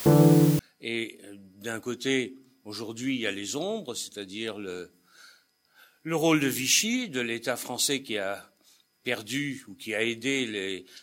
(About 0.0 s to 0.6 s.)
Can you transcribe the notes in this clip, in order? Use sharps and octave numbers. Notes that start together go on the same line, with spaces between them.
D3 E3